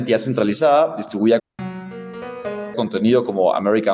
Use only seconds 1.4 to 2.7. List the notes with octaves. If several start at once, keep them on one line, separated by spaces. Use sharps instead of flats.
F#3
A#3
A#3
B3
G#3